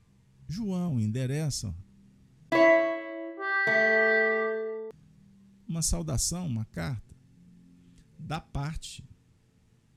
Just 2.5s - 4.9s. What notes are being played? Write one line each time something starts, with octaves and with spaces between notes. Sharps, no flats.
E4 C#5
G4
A3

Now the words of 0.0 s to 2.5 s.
João endereça